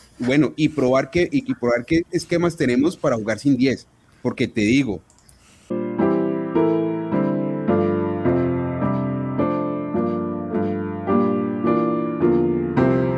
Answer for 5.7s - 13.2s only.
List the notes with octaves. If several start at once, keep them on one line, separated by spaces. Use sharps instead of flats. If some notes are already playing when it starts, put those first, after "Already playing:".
Already playing: A#2 G3 D4 F4 C5
E3 G3 C4 E4 G4
A2 E3 A3 E4 A#4
D3 G3 C4 E4
G2 F3 A3 D4 F4
F2 C3 F3 C4
C3 G3 D4
F3 A3 D4 A4 C5
G2 F3 A#3 D4
G2 F3 A3
A#2 G3 D4 G4
E3 A#3 D4 F4
E2 D3 F3 A#3 F4
C2 C3 F3 C4 G4